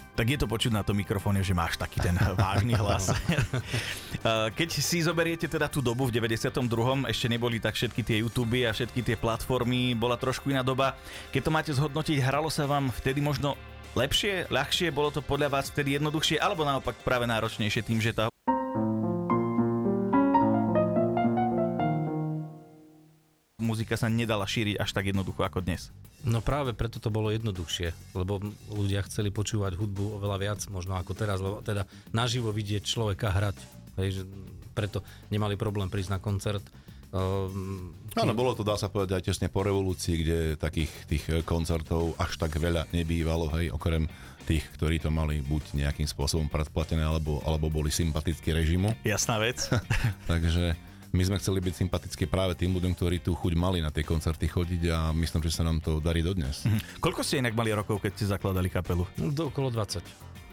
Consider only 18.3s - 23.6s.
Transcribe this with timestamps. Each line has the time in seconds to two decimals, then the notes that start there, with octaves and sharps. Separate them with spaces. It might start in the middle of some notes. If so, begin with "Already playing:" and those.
18.47 C4 A#5
18.75 A2
19.03 F3
19.30 A#2 C6
19.58 A#2
19.85 G3
20.13 C#4 B5
20.34 A#5
20.41 A2
20.54 F5
20.68 F3
20.75 D#5
20.96 A#2 E5
21.17 F5
21.24 A#2
21.37 F#5
21.52 F3
21.58 E5
21.79 D#3 F5
22.07 D#3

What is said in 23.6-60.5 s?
muzika sa nedala šíriť až tak jednoducho ako dnes? No práve preto to bolo jednoduchšie, lebo ľudia chceli počúvať hudbu oveľa viac možno ako teraz, lebo teda naživo vidieť človeka hrať. Hej, že preto nemali problém prísť na koncert. Um, Áno, bolo to, dá sa povedať, aj tesne po revolúcii, kde takých tých koncertov až tak veľa nebývalo, hej, okrem tých, ktorí to mali buď nejakým spôsobom predplatené, alebo, alebo boli sympatickí režimu. Jasná vec. Takže my sme chceli byť sympatickí práve tým ľuďom, ktorí tu chuť mali na tie koncerty chodiť a myslím, že sa nám to darí dodnes. Mm-hmm. Koľko ste inak mali rokov, keď ste zakladali kapelu? No, do okolo 20.